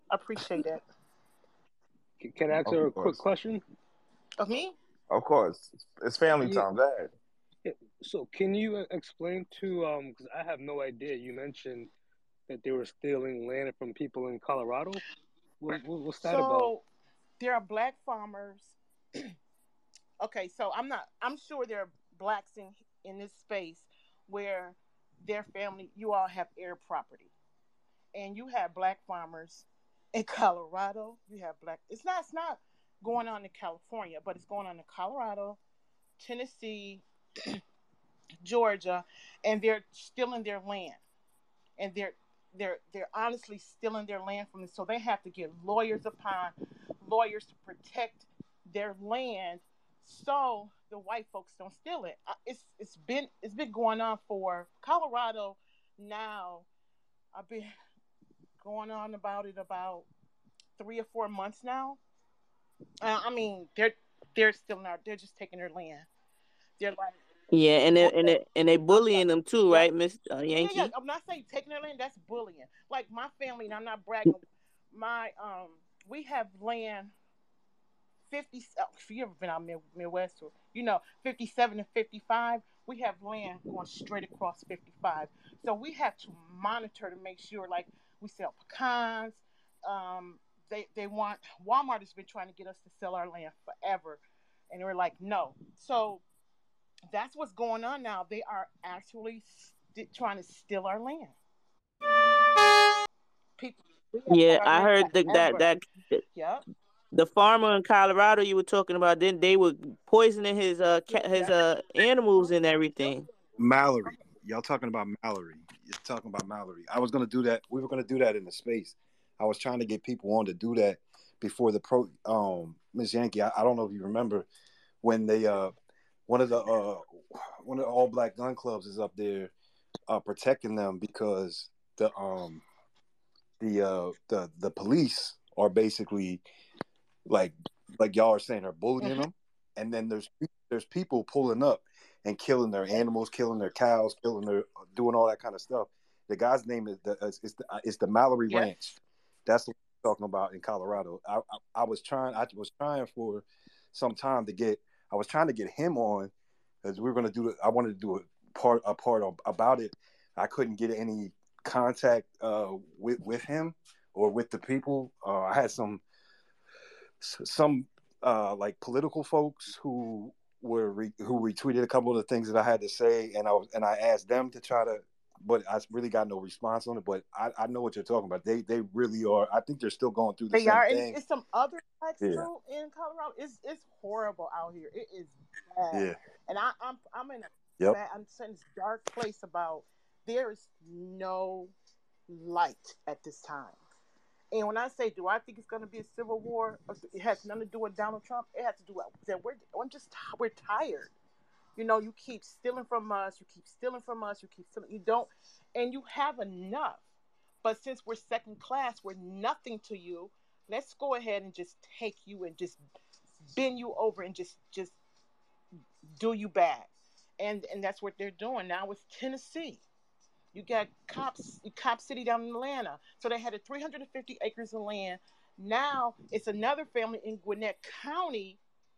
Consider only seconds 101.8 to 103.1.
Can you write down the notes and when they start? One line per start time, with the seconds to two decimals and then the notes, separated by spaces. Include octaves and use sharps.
102.04 D5
102.57 G#4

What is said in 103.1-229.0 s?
People Yeah, I heard the, that that yep the farmer in Colorado you were talking about. Then they were poisoning his uh ca- his uh animals and everything. Mallory. Y'all talking about Mallory. You're talking about Mallory. I was gonna do that. We were gonna do that in the space. I was trying to get people on to do that before the pro um Miss Yankee. I, I don't know if you remember when they uh one of the uh one of the all black gun clubs is up there uh protecting them because the um the uh the the police are basically like like y'all are saying are bullying hmm them. And then there's there's people pulling up and killing their animals killing their cows killing their doing all that kind of stuff. The guy's name is the is, is the, is the mallory yes ranch. That's what I'm talking about in colorado. I, I i was trying i was trying for some time to get i was trying to get him on because we were going to do i wanted to do a part a part of, about it. I couldn't get any contact uh with with him or with the people. Uh i had some some uh like political folks who were re- who retweeted a couple of the things that I had to say, and I was and I asked them to try to, but I really got no response on it. But I, I know what you're talking about. They they really are. I think they're still going through the They same are, thing. it's some other blacks Yeah, too in Colorado. It's it's horrible out here. It is bad, yeah, and I, I'm I'm in a yep. bad. I'm in this dark place about there is no light at this time. And when I say, do I think it's going to be a civil war? It has nothing to do with Donald Trump. It has to do with that we're I'm just we're tired. You know, you keep stealing from us. You keep stealing from us. You keep stealing. You don't, and you have enough. But since we're second class, we're nothing to you. Let's go ahead and just take you and just bend you over and just just do you bad. And and that's what they're doing now with Tennessee. You got cops, Cop City down in Atlanta. So they had a 350 acres of land. Now it's another family in Gwinnett County.